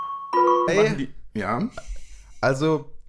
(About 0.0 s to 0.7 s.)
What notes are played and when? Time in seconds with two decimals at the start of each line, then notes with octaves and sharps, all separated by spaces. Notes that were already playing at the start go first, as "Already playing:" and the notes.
Already playing: C#6
0.33 F4 B4 B5
0.47 C#6